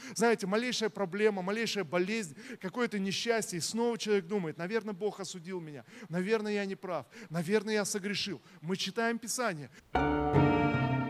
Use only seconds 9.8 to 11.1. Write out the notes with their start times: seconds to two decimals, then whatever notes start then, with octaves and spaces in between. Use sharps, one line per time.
9.95 C#2 D3 C#4 A#4 F#5 D6
10.33 C#2 F#2 C#3 E3 A#3 D4 D#4 A#4
10.74 C3